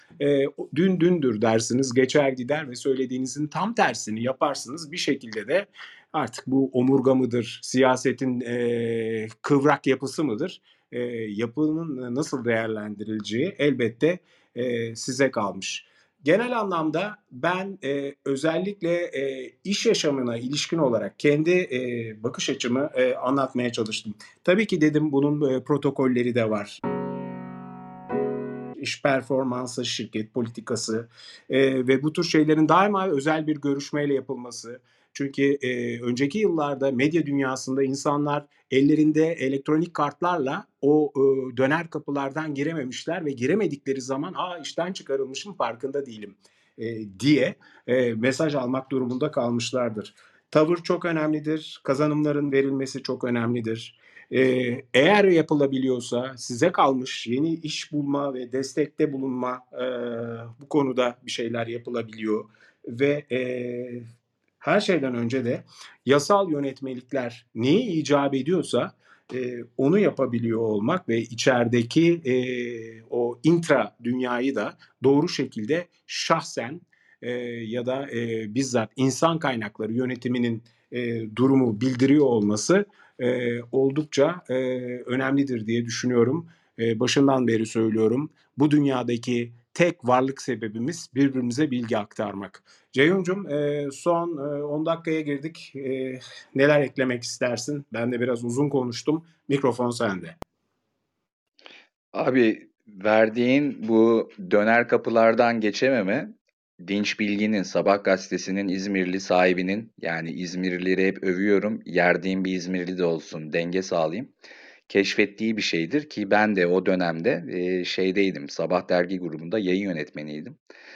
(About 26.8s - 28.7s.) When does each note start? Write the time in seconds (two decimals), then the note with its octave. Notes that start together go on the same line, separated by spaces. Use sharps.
26.84 C#3 F#3 B3
28.09 C#3 G#3 B3 F#4 B4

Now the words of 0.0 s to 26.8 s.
e, dün dündür dersiniz geçer gider ve söylediğinizin tam tersini yaparsınız bir şekilde de artık bu omurga mıdır siyasetin e, kıvrak yapısı mıdır e, yapının nasıl değerlendirileceği elbette e, size kalmış. genel anlamda ben e, özellikle e, iş yaşamına ilişkin olarak kendi e, bakış açımı e, anlatmaya çalıştım. Tabii ki dedim bunun e, protokolleri de var.